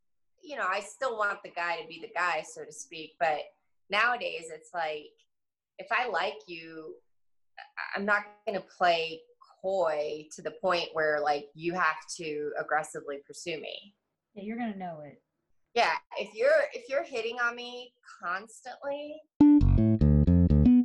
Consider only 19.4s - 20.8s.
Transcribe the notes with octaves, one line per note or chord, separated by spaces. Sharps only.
D4
F#1
A2
D2
F2
D2
B3